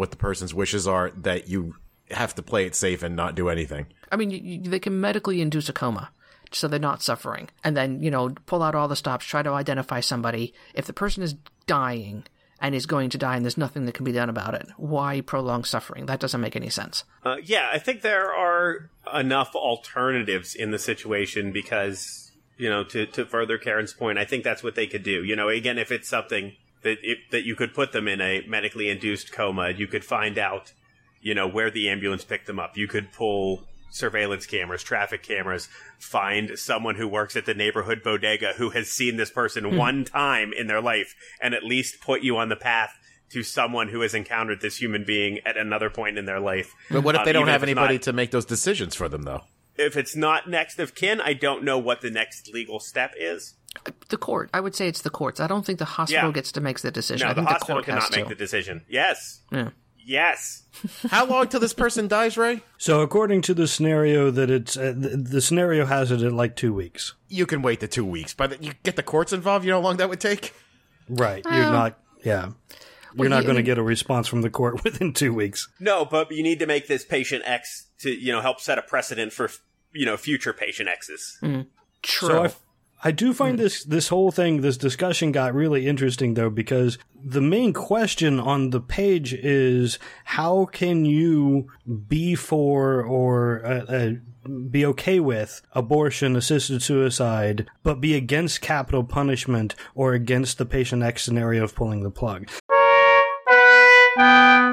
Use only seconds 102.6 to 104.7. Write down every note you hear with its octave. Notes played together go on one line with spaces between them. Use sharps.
A#4 C#5
B4 F#5
B3 G5